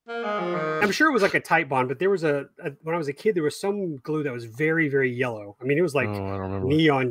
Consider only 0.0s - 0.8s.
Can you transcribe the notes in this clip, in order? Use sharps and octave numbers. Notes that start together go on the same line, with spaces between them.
A#3
G#3
F3
D#3